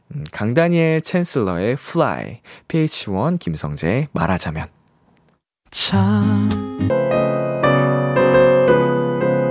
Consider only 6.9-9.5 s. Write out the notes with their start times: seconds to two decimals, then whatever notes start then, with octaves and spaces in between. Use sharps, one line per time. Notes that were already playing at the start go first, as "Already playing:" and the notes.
Already playing: C#3 F3 A3 C4 B4 C5
7.11 C#3 F3 A3 C4 D#5
7.63 C#3 F#3 B3 D5
8.16 C#3 F#3 B3 C5
8.34 C5
8.68 C#3 F3 G#3 B3 B4
9.21 C#3 F3 G#3 B3 C5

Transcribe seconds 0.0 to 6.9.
음, 강다니엘 챈슬러의 Fly, PH1 김성재 말하자면 참